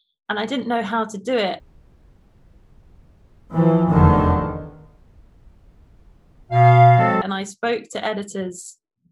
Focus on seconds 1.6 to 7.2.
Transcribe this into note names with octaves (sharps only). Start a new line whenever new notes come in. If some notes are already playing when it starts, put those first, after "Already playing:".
E3 F3
F1 E2 D3 D#3
B2 F5
F3 F#3 G#3 C4 F#4 A4